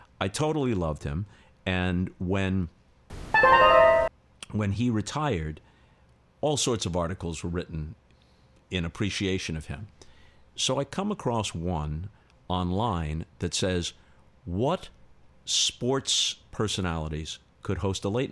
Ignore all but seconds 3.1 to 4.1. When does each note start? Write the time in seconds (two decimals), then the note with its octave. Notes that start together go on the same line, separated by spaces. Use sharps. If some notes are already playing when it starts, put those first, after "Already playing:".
3.34 A5
3.43 C5
3.52 A#5
3.61 D#5
3.70 E5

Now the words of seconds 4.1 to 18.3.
when he retired, all sorts of articles were written in appreciation of him. So I come across one online that says, What sports personalities could host a late